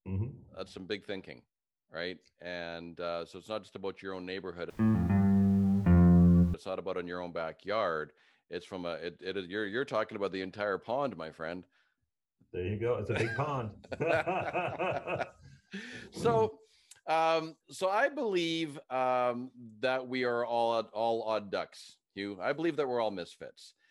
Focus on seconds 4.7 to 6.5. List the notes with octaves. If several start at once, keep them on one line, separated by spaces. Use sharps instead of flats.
A2
F2
G2
F2